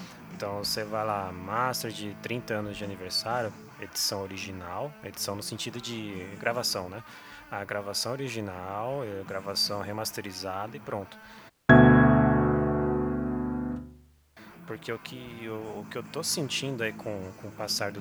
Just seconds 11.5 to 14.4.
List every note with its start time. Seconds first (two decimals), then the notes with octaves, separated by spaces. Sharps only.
11.69 D2 B2 F#4 E5 G#6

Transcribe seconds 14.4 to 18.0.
Porque o que, o, o que eu tô sentindo aí com, com o passar do